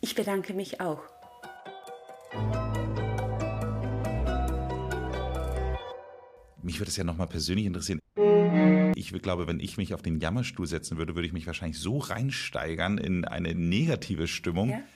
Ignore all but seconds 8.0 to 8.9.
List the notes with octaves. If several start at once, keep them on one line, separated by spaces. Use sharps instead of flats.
F3 G#3 G#4
D#3 F#3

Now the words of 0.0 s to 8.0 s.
Ich bedanke mich auch. mich würde es ja nochmal persönlich interessieren.